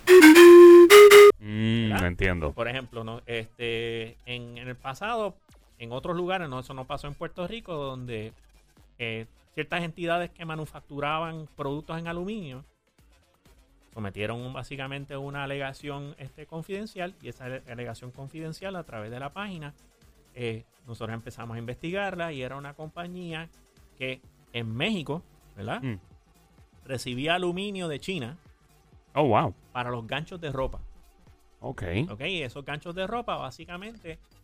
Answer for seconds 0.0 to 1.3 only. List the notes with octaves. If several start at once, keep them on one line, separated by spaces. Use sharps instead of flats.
F#4
D#4
F4
G#4
G#4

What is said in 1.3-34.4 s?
Mm, entiendo. Por ejemplo, no, este, en, en el pasado, en otros lugares, no, eso no pasó en Puerto Rico, donde eh, ciertas entidades que manufacturaban productos en aluminio sometieron básicamente una alegación este, confidencial y esa ale- alegación confidencial a través de la página eh, nosotros empezamos a investigarla y era una compañía que en México, ¿verdad? Mm. Recibía aluminio de China Oh, wow. para los ganchos de ropa. Ok. Ok, y esos ganchos de ropa, básicamente,